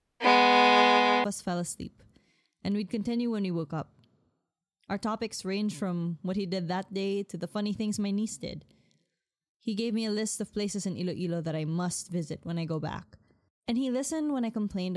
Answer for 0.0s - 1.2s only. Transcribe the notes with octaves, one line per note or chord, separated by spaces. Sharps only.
G#3 B3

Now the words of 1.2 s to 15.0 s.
us fell asleep, and we'd continue when we woke up. Our topics ranged from what he did that day to the funny things my niece did. He gave me a list of places in Iloilo that I must visit when I go back. And he listened when I complained